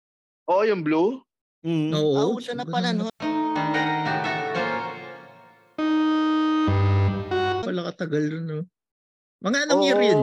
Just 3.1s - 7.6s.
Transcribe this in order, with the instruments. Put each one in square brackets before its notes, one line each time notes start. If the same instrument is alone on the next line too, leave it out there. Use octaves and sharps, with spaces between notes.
[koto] A3 D#4
D#3 G3 D4
G#4 A#4 D#5 F#5 G5 A#5
A2 C#3 F#4 G4 A5
F#4 A4 C#5 E5
A#3 C#4 F4 C5 C#5
[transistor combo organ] D#4
G2
F#4